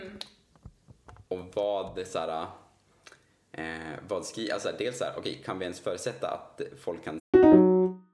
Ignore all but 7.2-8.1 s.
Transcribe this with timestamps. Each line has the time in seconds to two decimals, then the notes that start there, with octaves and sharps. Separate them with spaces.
7.34 F#4
7.43 D#4
7.52 F#3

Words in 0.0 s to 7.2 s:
Och vad det så här, eh, vad skri, alltså dels så här, okej, kan vi ens förutsätta att folk kan